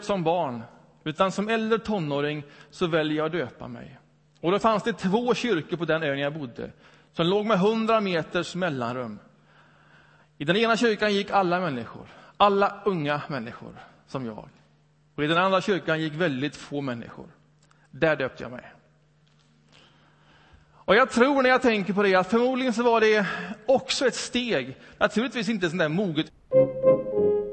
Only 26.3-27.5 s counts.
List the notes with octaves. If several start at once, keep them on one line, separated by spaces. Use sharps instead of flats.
C#2 C#3 F#3 C5
D#2 C#3 E3 G#3 C5
F#2 D#3 G#3 G#4